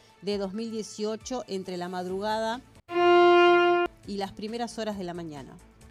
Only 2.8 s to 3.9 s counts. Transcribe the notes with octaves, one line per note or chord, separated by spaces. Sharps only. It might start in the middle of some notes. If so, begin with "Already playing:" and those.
F4